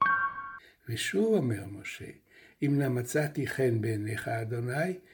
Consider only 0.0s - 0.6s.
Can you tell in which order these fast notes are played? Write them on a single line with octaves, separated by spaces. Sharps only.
C#6 G6 F6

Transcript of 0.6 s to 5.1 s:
ושוב אומר משה, אם נא מצאתי חן בעיניך, אדוני,